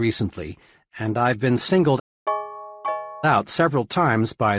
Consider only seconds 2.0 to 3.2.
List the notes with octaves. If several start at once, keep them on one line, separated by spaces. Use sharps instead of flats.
G#4 D#5 G#5 C#6
B4 D#5 G#5 C#6